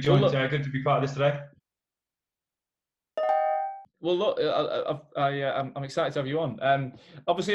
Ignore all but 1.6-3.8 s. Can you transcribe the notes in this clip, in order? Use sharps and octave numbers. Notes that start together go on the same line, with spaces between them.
D#5
F#5
G5